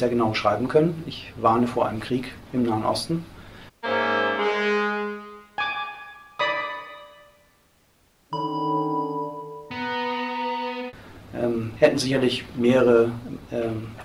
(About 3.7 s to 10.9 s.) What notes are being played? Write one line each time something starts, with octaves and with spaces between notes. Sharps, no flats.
G#2 A#3 C#4 C5 D5 E5
G#3
G#5 D6
D5 B5 D#6
D3 D#3 C#4 B5
B3 A#5